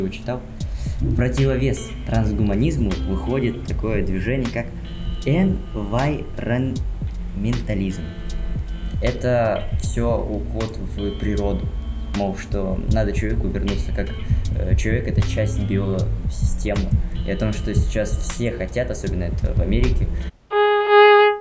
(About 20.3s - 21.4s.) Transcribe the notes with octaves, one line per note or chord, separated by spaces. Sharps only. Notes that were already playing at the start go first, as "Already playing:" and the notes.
G#4
G#4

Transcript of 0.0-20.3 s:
его читал. В противовес трансгуманизму выходит такое движение, как environmentalism. Это все уход в природу. Мол, что надо человеку вернуться как э, человек это часть биосистемы. И о том, что сейчас все хотят, особенно это в Америке